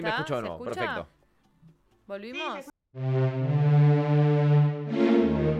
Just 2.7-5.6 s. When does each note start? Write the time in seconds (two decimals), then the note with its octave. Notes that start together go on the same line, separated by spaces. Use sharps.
2.93 C3
3.38 D3
4.84 A3 A#3 C#4 F4
5.19 D#2 D#3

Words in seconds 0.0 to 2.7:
me escucho de ¿se nuevo. escucha? Perfecto. ¿Volvimos?